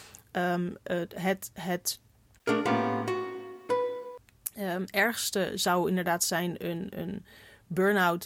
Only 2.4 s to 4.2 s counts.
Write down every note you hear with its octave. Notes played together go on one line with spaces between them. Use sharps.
A3 D4 G#4 A#4
A2 A#3 B3 C#4 F4 G4
F#4
B4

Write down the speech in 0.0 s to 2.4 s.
um, het, het